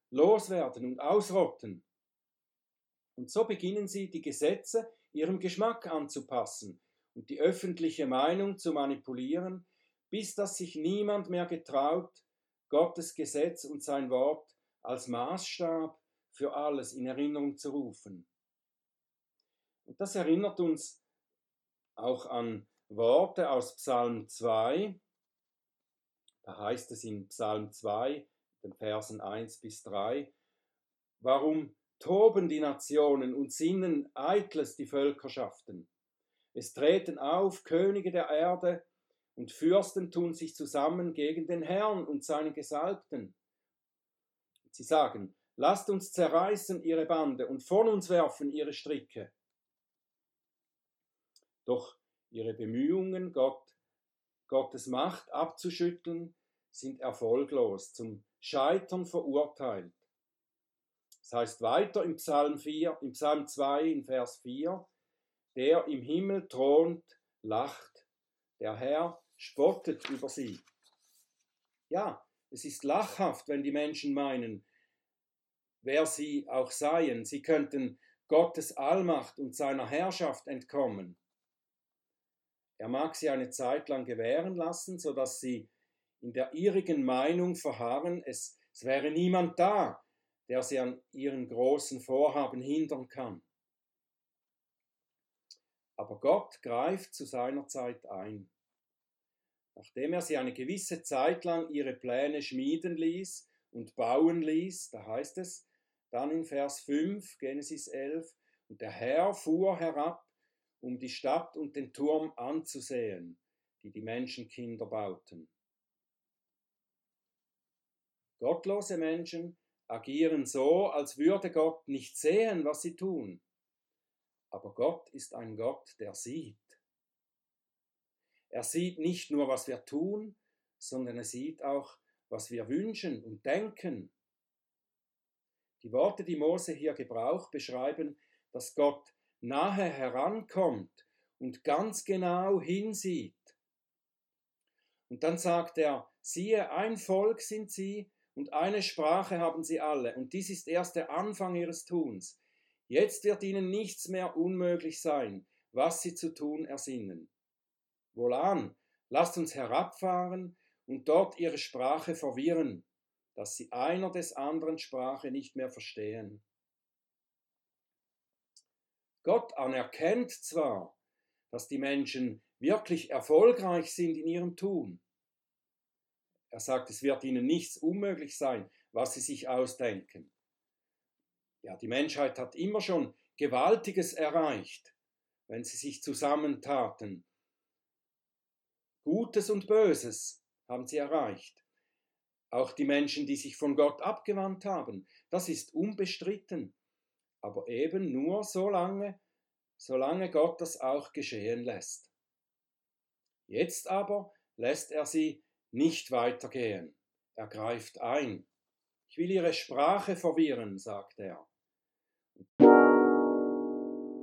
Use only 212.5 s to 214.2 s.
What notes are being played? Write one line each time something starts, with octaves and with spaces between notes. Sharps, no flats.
B3 D4 D#4 F#4 G#4 A#4